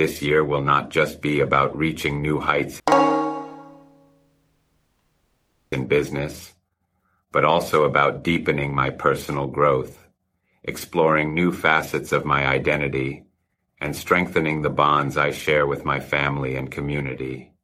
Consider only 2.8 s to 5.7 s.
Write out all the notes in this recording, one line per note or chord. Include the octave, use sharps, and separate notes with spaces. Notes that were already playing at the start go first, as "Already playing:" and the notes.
D#3 C#4